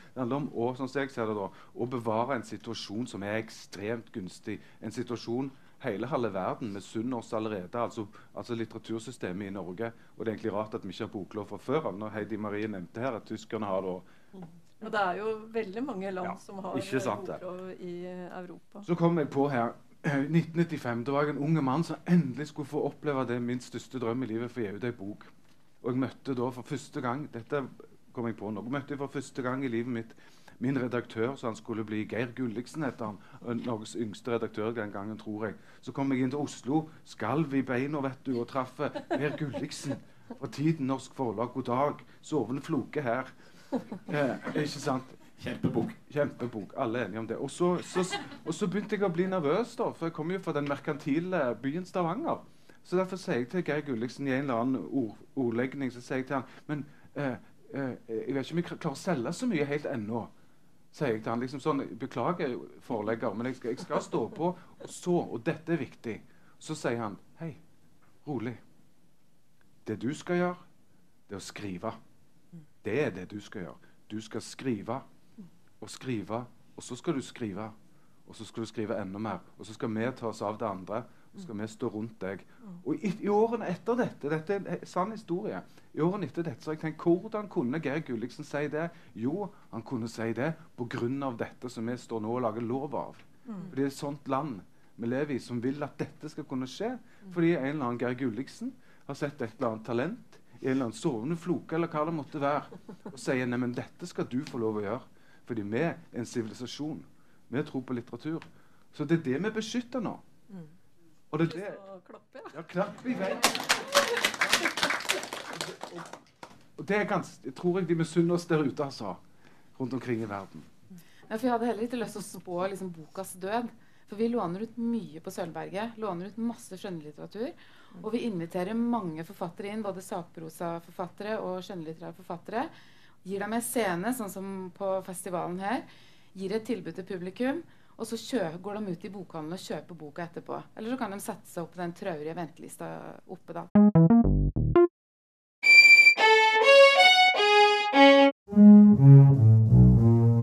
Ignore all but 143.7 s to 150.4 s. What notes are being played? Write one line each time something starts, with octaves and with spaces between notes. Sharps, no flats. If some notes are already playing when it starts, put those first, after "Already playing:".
G#3
E3
A#3
G1
D#1
F4
D7
A4
C#5
F#5
G#4
C#4
G#3
C#3
A2
B1
A#2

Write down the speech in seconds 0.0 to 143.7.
Det handler om å, sånn jeg ser det da, å bevare en situasjon som er ekstremt gunstig. En situasjon hele halve verden misunner oss allerede. Altså, altså, litteratursystemet i Norge. Og det er egentlig rart at vi ikke har boklov fra før av. Når Heidi Marie nevnte her at tyskerne har. Og, og det er jo veldig mange land ja, som har boklov i Europa. Så kom jeg på her 1995 eh, da var jeg en unge mann som endelig skulle få oppleve det min største drøm i livet, for å gi ut ei bok. Og jeg møtte da for første gang dette kom jeg på nå, møtte jeg for første gang i livet mitt min redaktør, så han skulle bli Geir Gulliksen, heter han. Norges yngste redaktør den gangen, tror jeg. Så kom jeg inn til Oslo, skalv i beina, vet du, og traff Geir Gulliksen fra Tiden Norsk Forlag. God dag. Sovende floke her. Eh, ikke sant? Kjempebok. Kjempebok, Alle er enige om det. Og så, så, og så, begynte jeg å bli nervøs, da, for jeg kommer jo fra den merkantile byen Stavanger. Så derfor sier jeg til Geir Gulliksen i en eller annen ord, ordlegning så sier jeg til han, Men eh, eh, jeg vet ikke om jeg klarer å selge så mye helt ennå. Sier jeg til han, liksom sånn, Beklager, forlegger, men jeg skal, jeg skal stå på. Og så, og dette er viktig, så sier han Hei, rolig. Det du skal gjøre, det er å skrive. Det er det du skal gjøre. Du skal skrive og skrive, og så skal du skrive. Og så skal du skrive enda mer. Og så skal vi ta oss av det andre. Og så skal vi stå rundt deg. Og i, i, årene etter dette Dette er en sann historie. I årene etter dette så har jeg tenkt hvordan kunne Geir Gulliksen si det? Jo, han kunne si det pga. dette som vi står nå og lager lov av. Mm. For det er et sånt land vi lever i, som vil at dette skal kunne skje. Fordi en eller annen Geir Gulliksen har sett et eller annet talent i en eller annen sovende floke eller hva det måtte være, og sier nei, men dette skal du få lov å gjøre. Fordi vi er en sivilisasjon. Vi tror på litteratur. Så det er det vi beskytter nå. Mm. Og det er det klappe, ja. ja, klapp i vei. Og det er ganske, jeg tror jeg de misunner oss der ute, altså. Rundt omkring i verden. Ja, for Jeg hadde heller ikke lyst til å spå liksom, bokas død. For vi låner ut mye på Sølvberget. Låner ut masse skjønnlitteratur. Og vi inviterer mange forfattere inn, både sakprosaforfattere og skjønnlitterære forfattere. Gir dem en scene, sånn som på festivalen her. Gir et tilbud til publikum. Og så kjøper, går de ut i bokhandelen og kjøper boka etterpå. Eller så kan de sette seg opp på den traurige ventelista oppe da.